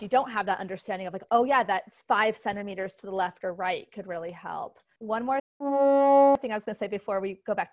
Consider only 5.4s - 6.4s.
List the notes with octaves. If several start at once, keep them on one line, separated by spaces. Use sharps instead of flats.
C#4